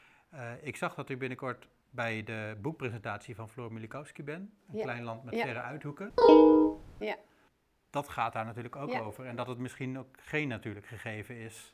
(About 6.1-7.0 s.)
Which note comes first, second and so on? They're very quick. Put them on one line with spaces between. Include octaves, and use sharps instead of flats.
B4 A#4 G#4 D#4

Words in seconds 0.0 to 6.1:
Uh, ik zag dat u binnenkort bij de boekpresentatie van Floor Milikowski ben. Een klein land met verre uithoeken.